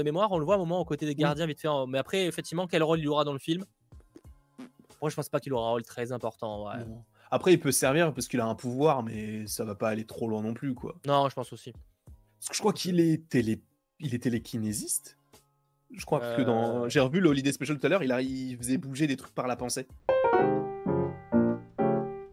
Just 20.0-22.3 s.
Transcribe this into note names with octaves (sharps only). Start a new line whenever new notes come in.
C5
A#4
F#4
C3 D#3 G#3 C4 G4
F#2 C#3 F3
A#2 F3 A#3 D4
C#3 F3 A3 C#4 G4